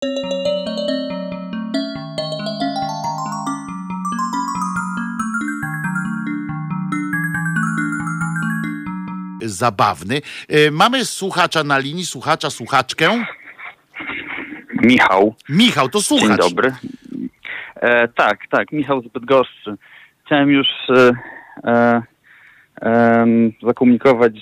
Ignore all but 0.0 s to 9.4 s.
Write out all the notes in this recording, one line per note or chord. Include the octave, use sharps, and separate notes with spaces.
C4 C#5
C#5
F#3
C#5
F#3 D5
A3 D#5
D5
C4 D#5
F#3
F#3
A3
C#4 E5
D#3
D#3 D#5
D#5
G#3
E5
C#4 F5
G5
D#3
A5
D#3 A#5
C6
G#3
C#6
C#4 D6
F#3
F#3
D6
A#3
C6
C#4 B5
C#6
F#3
D#6
F#3 F6
A#3
A3 E6
F6
D4
G6
D#3 G#6
G#6
F#3 G6
F6
A3
D4
D#3
F#3
D4 E6
E3 G#6
G#6
E3 G6
G6
A3 F#6
E6
F6
D4 F#6
F6
E3
E6
E3 F6
G6
A3
G#6
D4
F#3
F#3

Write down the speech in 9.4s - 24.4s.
zabawny. E, Mamy słuchacza na linii, słuchacza, słuchaczkę. Michał, Michał, to słuchacz. dzień dobry. E, tak, tak, Michał z Bydgoszczy. Chciałem już e, e, zakomunikować,